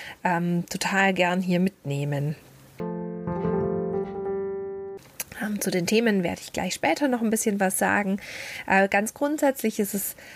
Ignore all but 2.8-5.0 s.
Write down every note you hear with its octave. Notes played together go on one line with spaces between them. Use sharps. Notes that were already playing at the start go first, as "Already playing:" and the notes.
Already playing: F3 A3
F3
G3
F3 A3
G3
F3
G3
G3
G3
G3